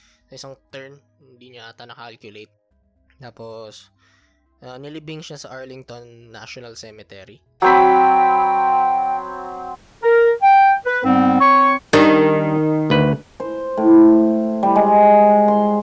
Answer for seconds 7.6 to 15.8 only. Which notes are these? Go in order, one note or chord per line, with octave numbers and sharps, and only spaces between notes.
F#3 C4 G5 B5
A#4
G5
B4
G#2 G3 B3 C4
C4 C#5 C#6
D#3 G3 D4 D#5
D2 B4
C5
A2
G3
G#3
C6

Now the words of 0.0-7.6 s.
sa isang turn. Hindi niya ata na-calculate. Tapos uh, nilibing siya sa Arlington National Cemetery.